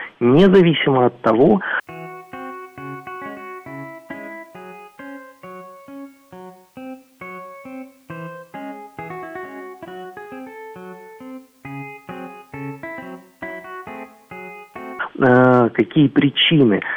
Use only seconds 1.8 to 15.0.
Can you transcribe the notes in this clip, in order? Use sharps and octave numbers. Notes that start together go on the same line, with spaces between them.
E3 F#4
C4 F#4
C#3 F#4
F#4
G#3 C#4
F#4
C#3 E4
G#3 C#4 E4
F#3 G#4
C#4 C5
F#3 C#5
C#4
F#3
C4
F#3 C#5
C4
E3 C5
G#3 C#4 G#4
E3 G#4
F#4
E4
F#4
G#3 C#4
E4
F#3 F#4
G#4
C4
A4
F#3
C4
C#3 G#4
F#3 C4 G#4
C#3 A4
E4
F#3 C4
F#3 E4
F#4
A3 C4 G#4
F#3 G#4
A3 C4 F#4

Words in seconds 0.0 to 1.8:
независимо от того,